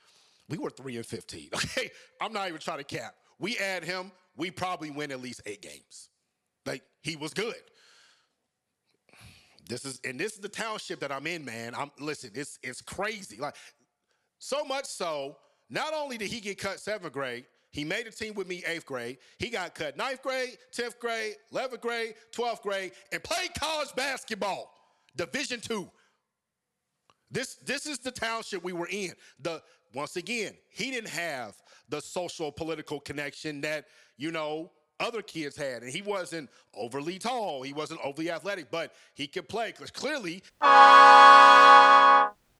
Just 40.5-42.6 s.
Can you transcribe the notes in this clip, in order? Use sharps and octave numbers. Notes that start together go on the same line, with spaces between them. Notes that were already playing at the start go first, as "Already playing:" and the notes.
G#3 B3 C#4 B4 G#5 C#6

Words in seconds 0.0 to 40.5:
we were three and 15. Okay. I'm not even trying to cap. We add him, we probably win at least eight games. Like, he was good. This is and this is the township that I'm in, man. I'm listen, it's it's crazy. Like so much so, not only did he get cut seventh grade, he made a team with me eighth grade. He got cut ninth grade, 10th grade, 11th grade, 12th grade, and played college basketball, Division two. This, this is the township we were in. The once again, he didn't have the social political connection that, you know, other kids had. And he wasn't overly tall, he wasn't overly athletic, but he could play because clearly